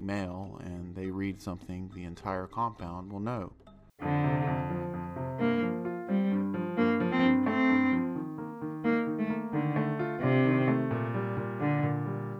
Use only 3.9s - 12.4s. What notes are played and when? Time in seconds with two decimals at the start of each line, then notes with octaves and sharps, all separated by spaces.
4.02 F2 D3
4.24 C3
4.47 F2
4.70 F3
4.93 F2
5.16 C3
5.39 G2 A#3
5.62 F3
5.85 F4
6.08 G3 C4
6.31 G2
6.54 F3
6.77 G2 A#3
7.00 F3
7.12 C4
7.23 G2
7.46 A3 C4
7.69 G2
7.92 F3
8.15 D#3
8.38 A#3
8.61 D#3
8.84 A#3 D#4
9.07 D#3
9.19 A3
9.30 A#3
9.53 D3 D#3
9.76 A3
9.99 F4
10.22 C3 D4
10.45 D#3
10.68 A3
10.91 A#2
11.14 G3
11.37 A#2
11.60 D3 D4
11.83 A#2
12.06 G3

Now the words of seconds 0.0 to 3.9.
mail, and they read something the entire compound will know.